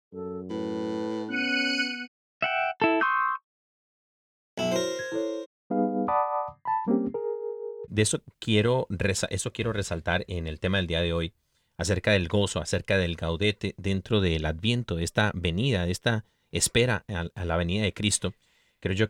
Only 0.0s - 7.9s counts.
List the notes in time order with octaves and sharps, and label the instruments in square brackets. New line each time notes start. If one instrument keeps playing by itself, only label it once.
[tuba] F#2 [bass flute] A4
[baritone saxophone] A2 [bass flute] B4
[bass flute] B3 [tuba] C#4 [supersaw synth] F#6 C#7 D#7
[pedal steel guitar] E5 F#5 G5
E4 A4
C6 C#6 D#6 E6 G6
[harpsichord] B1 E4
[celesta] E4 F#4 C#5 [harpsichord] A#4 C5
[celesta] G#6
E4 A4 C#5
[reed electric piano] G3 B3 D#4 G#4 B4 F5
D5 F#5 A5 B5 D6 D#6
A5 B5
G3 A#3 C4 C#4 G4
G#4 A#4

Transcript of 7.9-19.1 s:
de eso quiero, eso quiero resaltar en el tema del día de hoy, acerca del gozo, acerca del gaudete dentro del adviento, de esta venida, de esta espera a, a la venida de Cristo. Creo yo